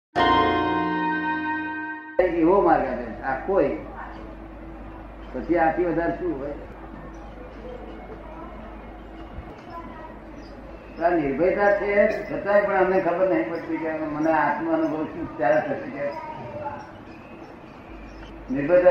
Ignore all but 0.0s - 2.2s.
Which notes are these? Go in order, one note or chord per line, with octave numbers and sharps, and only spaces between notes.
A#1 F2 D#4 F4 F#4 A#5 C6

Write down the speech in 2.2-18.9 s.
એવો માર્ગ આપે છે. આખો. પછી આથી વધારે શું હોય તો આ નિર્ભયતા છે છતાંય પણ અમને ખબર નહીં પડતી કે મને આત્મા અનુભવ શું, ત્યારે થશે કે. નિર્ભયતા